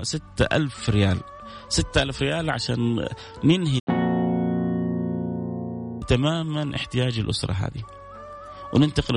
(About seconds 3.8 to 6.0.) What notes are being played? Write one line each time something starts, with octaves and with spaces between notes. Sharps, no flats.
F2 A#2 F#4